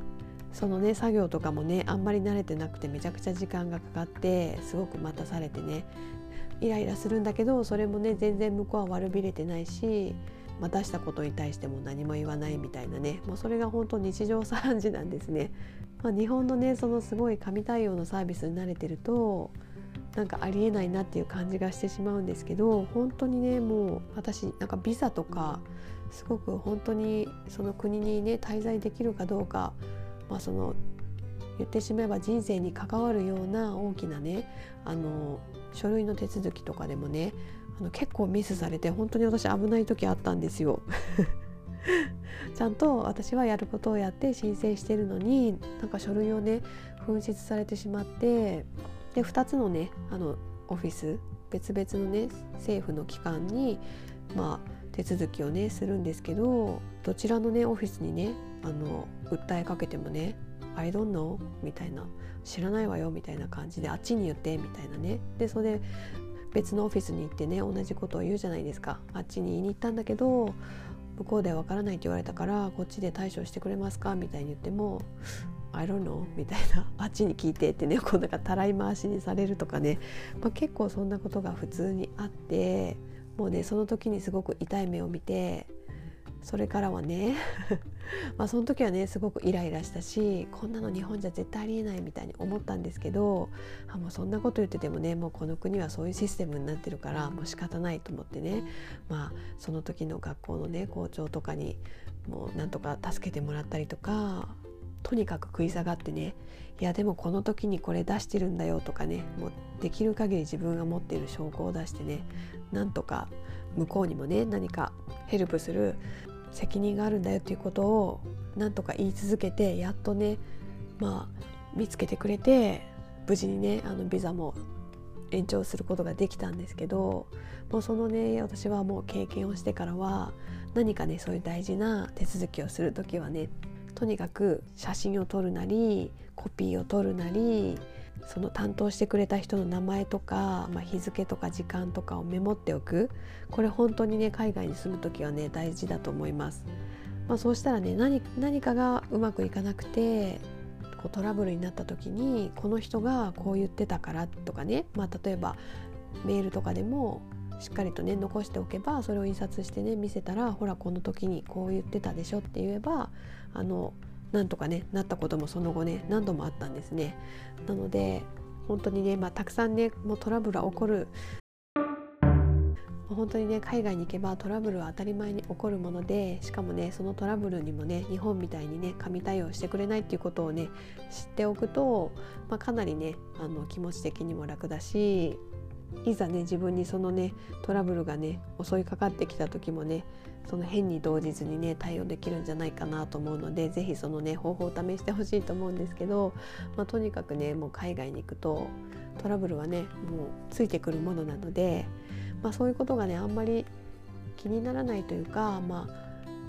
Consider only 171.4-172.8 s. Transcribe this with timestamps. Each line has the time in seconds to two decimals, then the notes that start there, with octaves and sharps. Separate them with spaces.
171.76 D4
172.23 D#2 D3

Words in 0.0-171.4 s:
そのね作業とかもねあんまり慣れてなくてめちゃくちゃ時間がかかってすごく待たされてねイライラするんだけどそれもね全然向こうは悪びれてないし、まあ、出したことに対しても何も言わないみたいなねもうそれが本当日常茶飯事なんですね。まあ、日本のねそのすごい神対応のサービスに慣れてるとなんかありえないなっていう感じがしてしまうんですけど本当にねもう私なんかビザとかすごく本当にその国にね滞在できるかどうか、まあ、その言ってしまえば人生に関わるような大きなねあの書類の手続きとかでもねあの結構ミスされて本当に私危ない時あったんですよ。ちゃんと私はやることをやって申請してるのになんか書類をね紛失されてしまって で2つのねあの オフィス別々のね政府の機関にまあ手続きをねするんですけどどちらのねオフィスにねあの訴えかけてもね「I don't know」みたいな「知らないわよ」みたいな感じで「あっちに言って」みたいなね。でそれで別のオフィスに行ってね同じことを言うじゃないですか。あっちに言いに行ったんだけど向こうでは分からないって言われたからこっちで対処してくれますか？みたいに言っても I don't know みたいなあっちに聞いてってねこうなんかたらい回しにされるとかね、まあ、結構そんなことが普通にあってもうねその時にすごく痛い目を見てそれからはねまあその時はねすごくイライラしたしこんなの日本じゃ絶対ありえないみたいに思ったんですけどあもうそんなこと言っててもねもうこの国はそういうシステムになってるからもう仕方ないと思ってね。まあその時の学校のね校長とかにもうなんとか助けてもらったりとかとにかく食い下がってねいやでもこの時にこれ出してるんだよとかねもうできる限り自分が持っている証拠を出してねなんとか向こうにもね何かヘルプする責任があるんだよということをなんとか言い続けてやっとねまあ見つけてくれて無事にねあのビザも延長することができたんですけどもうそのね私はもう経験をしてからは何かねそういう大事な手続きをする時はねとにかく写真を撮るなりコピーを取るなりその担当してくれた人の名前とか、まあ、日付とか時間とかをメモっておくこれ本当にね海外に住む時はね大事だと思います。まあ、そうしたらね何何かがうまくいかなくてこうトラブルになった時にこの人がこう言ってたからとかね、まあ、例えばメールとかでもしっかりとね残しておけばそれを印刷してね見せたらほらこの時にこう言ってたでしょって言えばあのなんとかねなったこともその後ね何度もあったんですね。なので本当にね、まあ、たくさんねもうトラブルは起こる